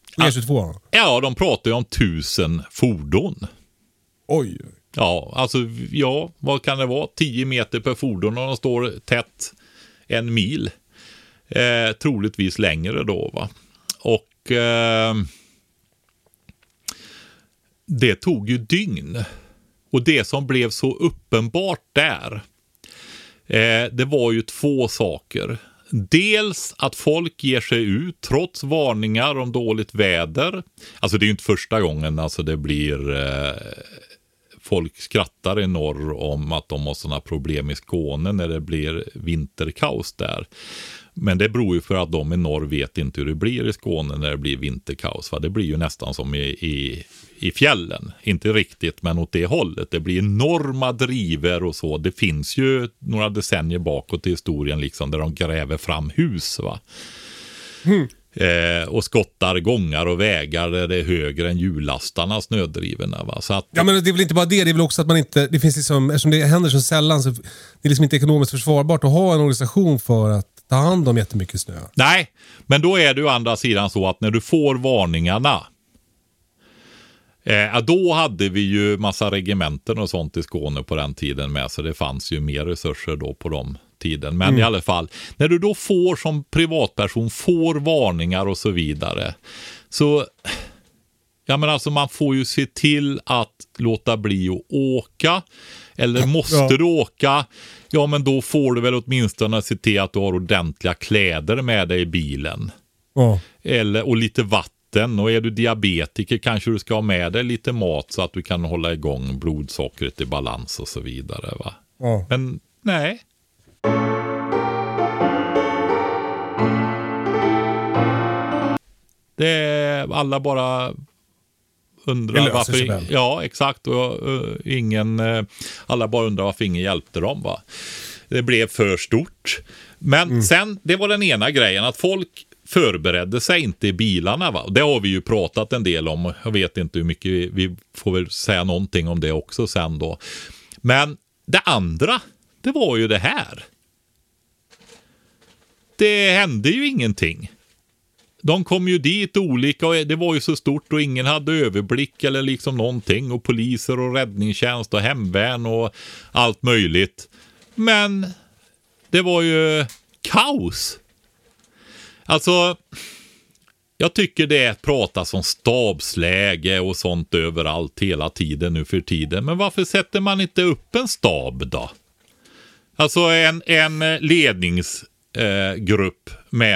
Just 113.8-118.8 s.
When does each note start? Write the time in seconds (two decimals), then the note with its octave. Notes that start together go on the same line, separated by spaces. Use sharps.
113.84 A#2 A3 C#4 A4 C#5
114.52 G4 A#4
114.98 F4 A4
115.20 G2 F3 C#4
115.55 A4 C#5
115.89 G4 A#4
116.57 A#2 A3 C#4
117.26 G4
117.34 A4
117.42 E4 G4
117.94 A#2 F3 A#3 C#4
118.51 D4
118.62 C#4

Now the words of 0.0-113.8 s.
E22. Ja, de pratar ju om tusen fordon. Oj. Ja, alltså ja, vad kan det vara? 10 meter per fordon och de står tätt en mil. Eh, troligtvis längre då va. Och eh, det tog ju dygn. Och det som blev så uppenbart där, eh, det var ju två saker. Dels att folk ger sig ut trots varningar om dåligt väder. Alltså det är ju inte första gången alltså det blir eh, folk skrattar i norr om att de har sådana problem i Skåne när det blir vinterkaos där. Men det beror ju för att de i norr vet inte hur det blir i Skåne när det blir vinterkaos. Va? Det blir ju nästan som i, i, i fjällen. Inte riktigt, men åt det hållet. Det blir enorma driver och så. Det finns ju några decennier bakåt i historien liksom, där de gräver fram hus. Va? Mm. Eh, och skottar gångar och vägar där det är högre än hjulastarna snödrivorna. Va? Så att, ja men det är väl inte bara det, det är väl också att man inte, det finns liksom, eftersom det händer så sällan så det är liksom inte ekonomiskt försvarbart att ha en organisation för att ta hand om jättemycket snö. Nej, men då är det å andra sidan så att när du får varningarna Eh, då hade vi ju massa regementen och sånt i Skåne på den tiden med, så det fanns ju mer resurser då på de tiden. Men mm. i alla fall, när du då får som privatperson, får varningar och så vidare. Så, ja men alltså man får ju se till att låta bli att åka. Eller måste ja. du åka, ja men då får du väl åtminstone se till att du har ordentliga kläder med dig i bilen. Ja. Eller, och lite vatten. Och är du diabetiker kanske du ska ha med dig lite mat så att du kan hålla igång blodsockret i balans och så vidare. Va? Ja. Men nej,